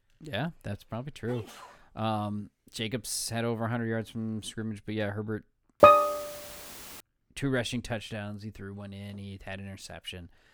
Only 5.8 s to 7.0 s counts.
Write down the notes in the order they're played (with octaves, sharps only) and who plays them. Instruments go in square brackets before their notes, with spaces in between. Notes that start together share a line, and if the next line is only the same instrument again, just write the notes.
[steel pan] D5 D#6